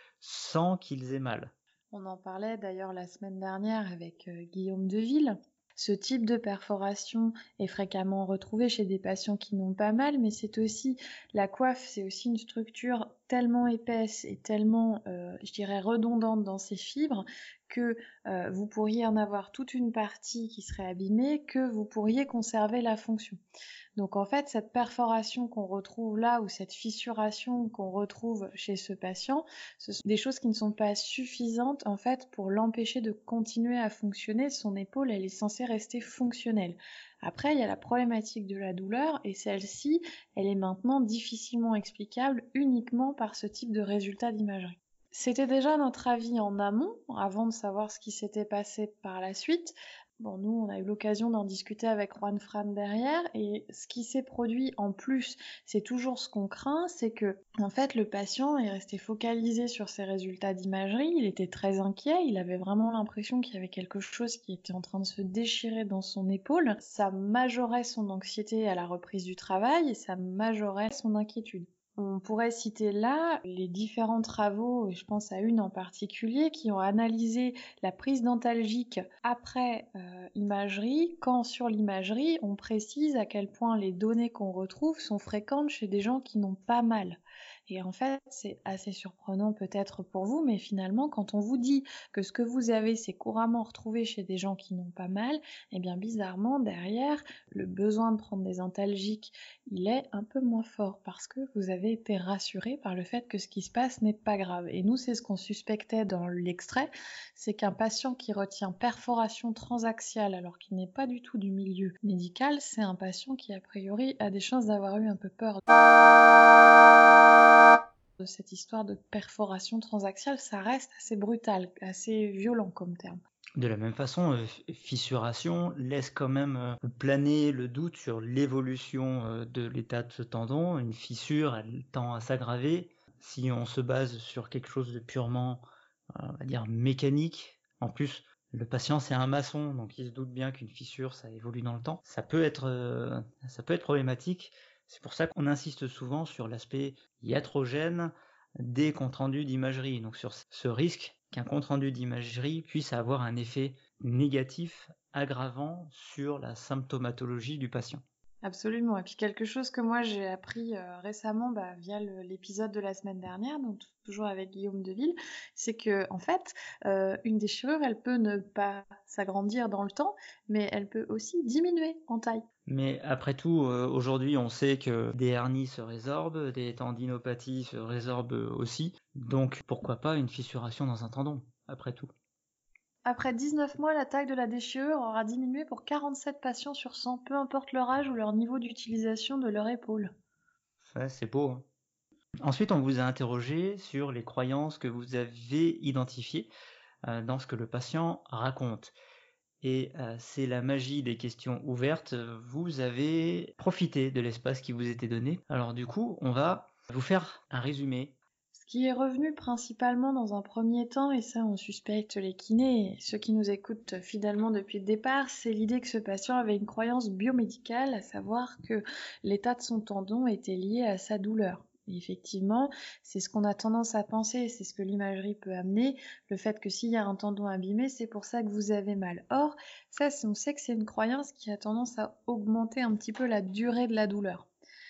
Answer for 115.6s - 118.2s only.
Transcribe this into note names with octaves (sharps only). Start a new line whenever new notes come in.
A#3 D#4 G5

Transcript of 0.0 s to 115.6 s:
sans qu'ils aient mal. On en parlait d'ailleurs la semaine dernière avec euh, Guillaume Deville. Ce type de perforation est fréquemment retrouvé chez des patients qui n'ont pas mal, mais c'est aussi la coiffe, c'est aussi une structure tellement épaisse et tellement, euh, je dirais, redondante dans ses fibres que euh, vous pourriez en avoir toute une partie qui serait abîmée, que vous pourriez conserver la fonction. Donc en fait, cette perforation qu'on retrouve là ou cette fissuration qu'on retrouve chez ce patient, ce sont des choses qui ne sont pas suffisantes en fait pour l'empêcher de continuer à fonctionner. Son épaule, elle est censée rester fonctionnelle. Après, il y a la problématique de la douleur et celle-ci, elle est maintenant difficilement explicable uniquement par ce type de résultat d'imagerie. C'était déjà notre avis en amont, avant de savoir ce qui s'était passé par la suite. Bon, nous, on a eu l'occasion d'en discuter avec Juan Fran derrière, et ce qui s'est produit en plus, c'est toujours ce qu'on craint, c'est que, en fait, le patient est resté focalisé sur ses résultats d'imagerie, il était très inquiet, il avait vraiment l'impression qu'il y avait quelque chose qui était en train de se déchirer dans son épaule. Ça majorait son anxiété à la reprise du travail, et ça majorait son inquiétude. On pourrait citer là les différents travaux, et je pense à une en particulier, qui ont analysé la prise dentalgique après euh, imagerie, quand sur l'imagerie, on précise à quel point les données qu'on retrouve sont fréquentes chez des gens qui n'ont pas mal. Et en fait, c'est assez surprenant peut-être pour vous, mais finalement, quand on vous dit que ce que vous avez, c'est couramment retrouvé chez des gens qui n'ont pas mal, eh bien bizarrement, derrière, le besoin de prendre des antalgiques, il est un peu moins fort parce que vous avez été rassuré par le fait que ce qui se passe n'est pas grave. Et nous, c'est ce qu'on suspectait dans l'extrait, c'est qu'un patient qui retient perforation transaxiale alors qu'il n'est pas du tout du milieu médical, c'est un patient qui a priori a des chances d'avoir eu un peu peur